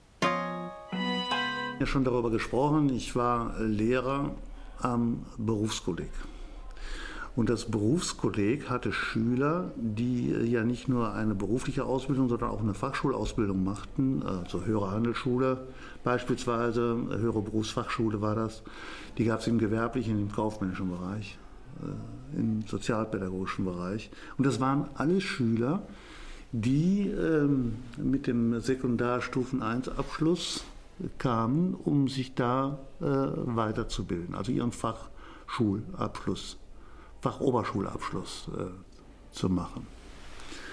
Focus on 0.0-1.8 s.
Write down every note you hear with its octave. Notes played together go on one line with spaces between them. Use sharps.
F3 B3 F4 C#5 D#5 G#5
G2 A#2 F#3 B3 B5
C#2 C5 F5 G#5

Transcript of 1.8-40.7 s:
ja schon darüber gesprochen, ich war Lehrer am Berufskolleg. Und das Berufskolleg hatte Schüler, die ja nicht nur eine berufliche Ausbildung, sondern auch eine Fachschulausbildung machten, also höhere Handelsschule beispielsweise, höhere Berufsfachschule war das. Die gab es im gewerblichen, im kaufmännischen Bereich, äh, im sozialpädagogischen Bereich. Und das waren alle Schüler, die ähm, mit dem Sekundarstufen 1 Abschluss kamen, um sich da äh, weiterzubilden, also ihren Fachschulabschluss, Fachoberschulabschluss äh, zu machen.